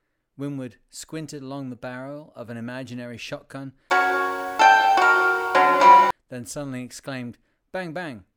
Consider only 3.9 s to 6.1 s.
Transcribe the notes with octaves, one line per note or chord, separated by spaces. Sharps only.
C#4 F#4 A#4 C#5
A4 G5
F#4 A#4
D3 F#3 C#4
F3 G3 F4 F#4